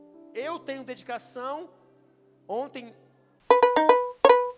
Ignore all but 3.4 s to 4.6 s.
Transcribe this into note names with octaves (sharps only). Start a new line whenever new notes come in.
B4
B4
D#4
B4
C#5
B4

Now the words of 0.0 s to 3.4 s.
Eu tenho dedicação. Ontem